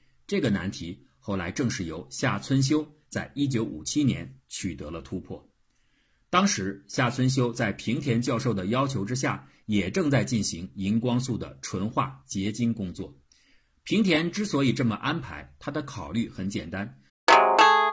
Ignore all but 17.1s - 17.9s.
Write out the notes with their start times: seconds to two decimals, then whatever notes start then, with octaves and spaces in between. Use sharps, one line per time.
17.28 C3 F#3 G#3
17.58 A3 G#4